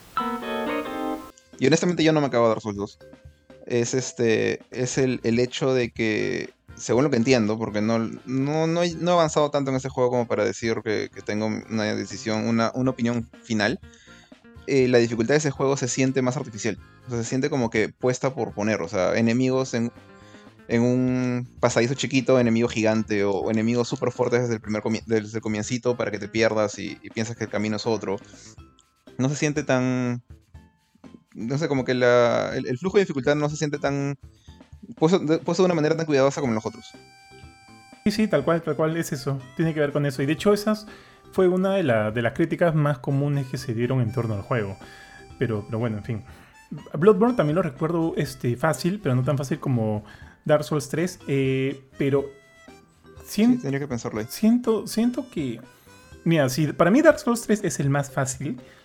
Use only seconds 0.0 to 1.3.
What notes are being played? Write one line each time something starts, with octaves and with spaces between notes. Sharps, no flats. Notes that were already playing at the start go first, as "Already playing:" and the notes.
A#3 B3 B5 E6
A#3 F#4 A4 C#5 D#5
D4 A#4 C5 C#5 D#5
C4 D#4 G4 A4 C5